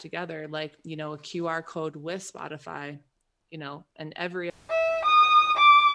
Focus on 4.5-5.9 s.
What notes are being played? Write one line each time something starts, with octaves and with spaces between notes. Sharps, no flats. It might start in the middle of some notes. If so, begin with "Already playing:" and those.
E5
D#6
D6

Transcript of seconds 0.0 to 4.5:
together like you know a qr code with spotify you know and every